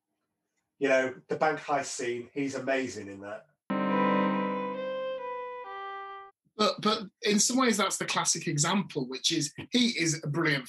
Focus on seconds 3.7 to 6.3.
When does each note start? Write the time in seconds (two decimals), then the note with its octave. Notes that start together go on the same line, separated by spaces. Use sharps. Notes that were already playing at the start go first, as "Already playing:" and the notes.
Already playing: D3 G3 C4 D#4
3.88 B4
4.33 B4
4.76 C5
5.22 B4
5.66 G4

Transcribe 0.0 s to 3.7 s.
You know, the bank heist scene, he's amazing in that.